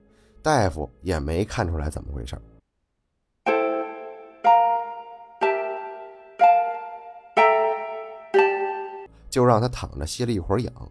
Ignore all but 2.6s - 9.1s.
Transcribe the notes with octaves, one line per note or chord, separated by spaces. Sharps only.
E4 A4 C5 G5
A#4 F5 A#5
G4 A#4 E5 A5
A#4 F5 A5
A4 E5 G5 A#5
G4 D5 A5